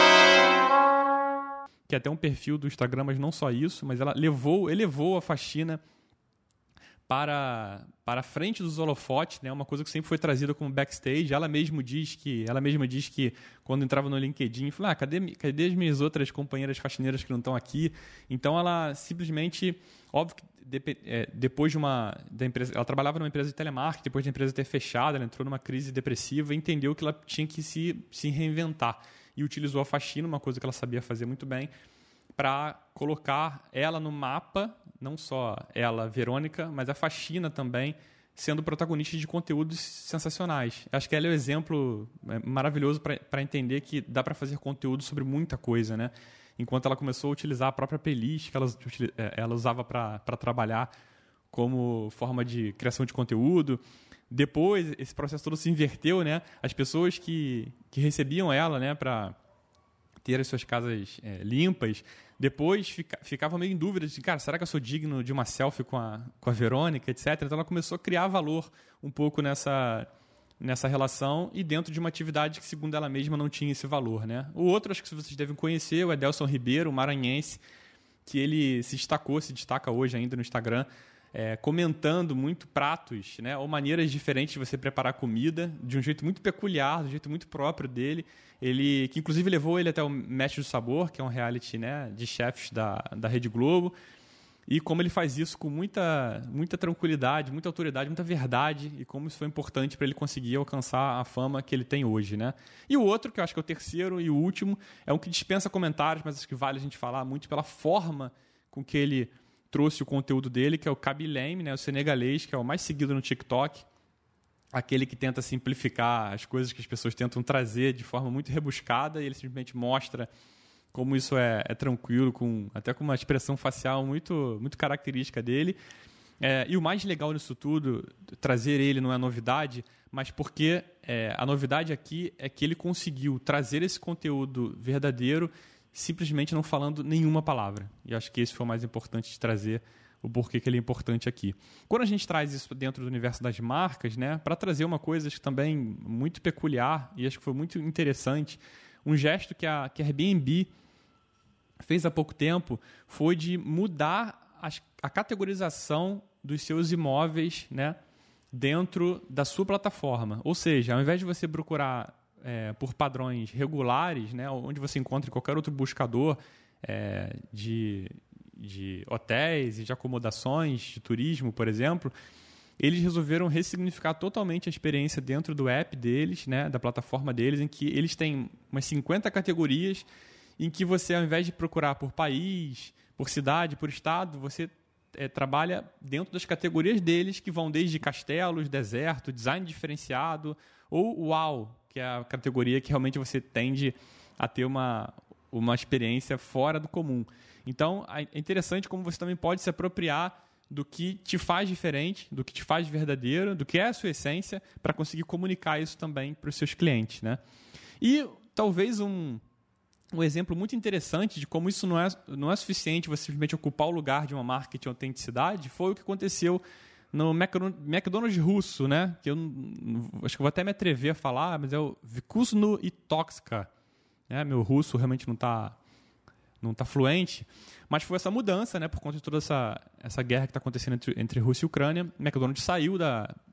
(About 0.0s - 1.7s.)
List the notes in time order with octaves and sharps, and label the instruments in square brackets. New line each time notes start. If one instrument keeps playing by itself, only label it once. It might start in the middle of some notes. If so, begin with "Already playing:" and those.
Already playing: [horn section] F#3 C#4 E4 C5 [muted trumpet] D#4
[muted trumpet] C4
C#4
C#4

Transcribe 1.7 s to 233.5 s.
que é até um perfil do Instagram, mas não só isso, mas ela levou, elevou a faxina para, para a frente dos holofotes, né? Uma coisa que sempre foi trazida como backstage. Ela mesma diz que ela mesma diz que quando entrava no LinkedIn, falou: "Ah, cadê, cadê as minhas outras companheiras faxineiras que não estão aqui?" Então ela simplesmente, óbvio que é, depois de uma da empresa, ela trabalhava numa empresa de telemarketing, depois da empresa ter fechado, ela entrou numa crise depressiva e entendeu que ela tinha que se se reinventar e utilizou a faxina, uma coisa que ela sabia fazer muito bem para colocar ela no mapa, não só ela, Verônica, mas a faxina também, sendo protagonista de conteúdos sensacionais. Acho que ela é um exemplo é, maravilhoso para entender que dá para fazer conteúdo sobre muita coisa, né? Enquanto ela começou a utilizar a própria playlist que ela, é, ela usava para trabalhar como forma de criação de conteúdo. Depois, esse processo todo se inverteu, né? As pessoas que, que recebiam ela, né, para ter as suas casas é, limpas. Depois fica, ficava meio em dúvida de, cara, será que eu sou digno de uma selfie com a, com a Verônica, etc. Então ela começou a criar valor um pouco nessa, nessa relação e dentro de uma atividade que, segundo ela mesma, não tinha esse valor. Né? O outro, acho que vocês devem conhecer, o Edelson Ribeiro, maranhense, que ele se destacou, se destaca hoje ainda no Instagram, é, comentando muito pratos, né, ou maneiras diferentes de você preparar comida, de um jeito muito peculiar, de um jeito muito próprio dele. Ele, que inclusive levou ele até o Mestre do Sabor, que é um reality né, de chefes da, da Rede Globo. E como ele faz isso com muita, muita tranquilidade, muita autoridade, muita verdade, e como isso foi importante para ele conseguir alcançar a fama que ele tem hoje. Né? E o outro, que eu acho que é o terceiro e o último, é um que dispensa comentários, mas acho que vale a gente falar muito pela forma com que ele trouxe o conteúdo dele, que é o Kabilem, né, o senegalês, que é o mais seguido no TikTok. Aquele que tenta simplificar as coisas que as pessoas tentam trazer de forma muito rebuscada e ele simplesmente mostra como isso é, é tranquilo, com até com uma expressão facial muito, muito característica dele. É, e o mais legal nisso tudo, trazer ele não é novidade, mas porque é, a novidade aqui é que ele conseguiu trazer esse conteúdo verdadeiro simplesmente não falando nenhuma palavra. E acho que esse foi o mais importante de trazer o porquê que ele é importante aqui. Quando a gente traz isso dentro do universo das marcas, né, para trazer uma coisa que também muito peculiar e acho que foi muito interessante, um gesto que a, que a Airbnb fez há pouco tempo foi de mudar as, a categorização dos seus imóveis, né, dentro da sua plataforma. Ou seja, ao invés de você procurar é, por padrões regulares, né, onde você encontra em qualquer outro buscador é, de, de hotéis e de acomodações, de turismo, por exemplo, eles resolveram ressignificar totalmente a experiência dentro do app deles, né, da plataforma deles, em que eles têm umas 50 categorias em que você, ao invés de procurar por país, por cidade, por estado, você é, trabalha dentro das categorias deles, que vão desde castelos, deserto, design diferenciado, ou UAU, que é a categoria que realmente você tende a ter uma, uma experiência fora do comum. Então, é interessante como você também pode se apropriar do que te faz diferente, do que te faz verdadeiro, do que é a sua essência, para conseguir comunicar isso também para os seus clientes. Né? E talvez um, um exemplo muito interessante de como isso não é, não é suficiente você simplesmente ocupar o lugar de uma marca de autenticidade foi o que aconteceu no McDonald's russo, né? Que eu acho que eu vou até me atrever a falar, mas é o Vkusno e Toxka. Né? Meu russo realmente não está não tá fluente, mas foi essa mudança, né? Por conta de toda essa, essa guerra que está acontecendo entre, entre Rússia e Ucrânia. McDonald's saiu da,